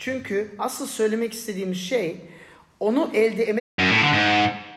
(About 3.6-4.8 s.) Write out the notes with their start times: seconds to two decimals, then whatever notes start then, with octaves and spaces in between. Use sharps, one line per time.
3.79 F#2
3.90 A2
4.02 D3
4.13 G#2